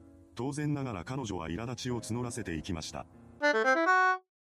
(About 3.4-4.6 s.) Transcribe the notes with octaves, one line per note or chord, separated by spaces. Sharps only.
D4
A3
C4
E4
F#4